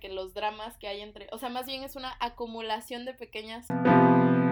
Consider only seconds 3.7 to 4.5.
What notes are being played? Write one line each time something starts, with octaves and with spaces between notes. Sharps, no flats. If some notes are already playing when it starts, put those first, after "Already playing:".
Already playing: C3 F3 B3
C3 F3 B3